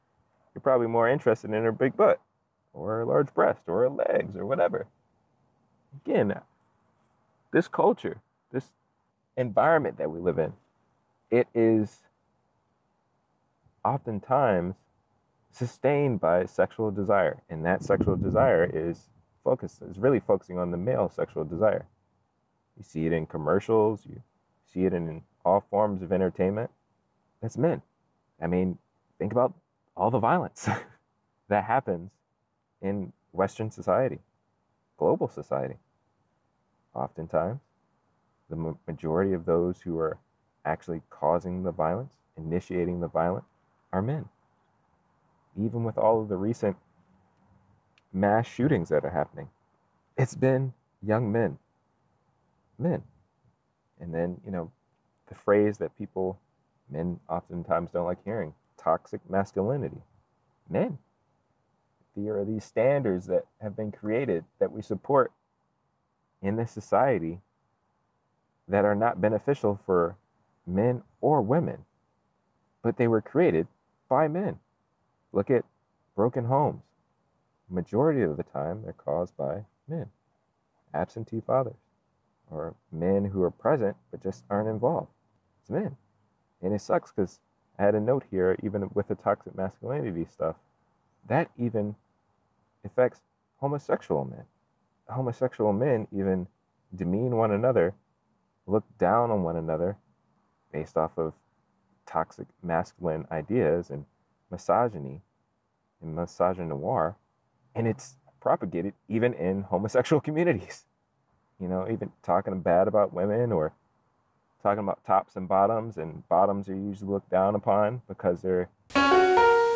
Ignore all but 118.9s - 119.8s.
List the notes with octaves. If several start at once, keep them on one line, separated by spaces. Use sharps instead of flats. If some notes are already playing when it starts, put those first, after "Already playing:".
C#4
F#4
A#4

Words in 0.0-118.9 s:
you're probably more interested in her big butt or her large breast or her legs or whatever. Again, this culture, this environment that we live in, it is oftentimes sustained by sexual desire. And that sexual desire is focused, is really focusing on the male sexual desire. You see it in commercials, you see it in all forms of entertainment. That's men. I mean, think about all the violence that happens in Western society, global society. Oftentimes, the majority of those who are actually causing the violence, initiating the violence, are men. Even with all of the recent mass shootings that are happening, it's been young men. Men. And then, you know, the phrase that people, men oftentimes don't like hearing toxic masculinity. Men. There are these standards that have been created that we support in this society that are not beneficial for men or women, but they were created by men. Look at broken homes. Majority of the time, they're caused by men, absentee fathers, or men who are present but just aren't involved. It's men. And it sucks because I had a note here, even with the toxic masculinity stuff, that even affects homosexual men. Homosexual men even demean one another, look down on one another based off of toxic masculine ideas and misogyny and misogynoir. And it's propagated even in homosexual communities. You know, even talking bad about women or talking about tops and bottoms, and bottoms are usually looked down upon because they're